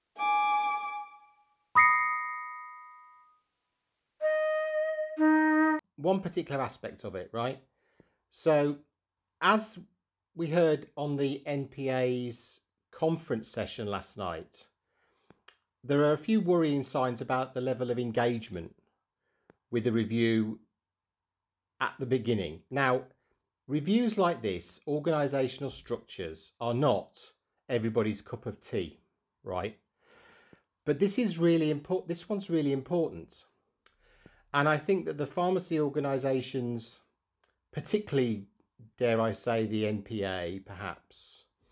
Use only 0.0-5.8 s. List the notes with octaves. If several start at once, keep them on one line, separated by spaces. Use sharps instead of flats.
G#5 D6
B5 D#6 A#6 C7 C#7
D#5
D#4